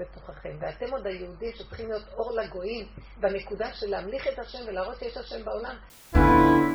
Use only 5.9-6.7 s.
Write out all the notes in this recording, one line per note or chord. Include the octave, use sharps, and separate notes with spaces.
D3 B3 C#4 E4 F4 B4